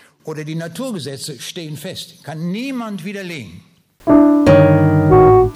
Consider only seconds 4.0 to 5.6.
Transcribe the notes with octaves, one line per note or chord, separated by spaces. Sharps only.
D4 E4
G2 D3 D#3 C#5
G#1 A2 F#4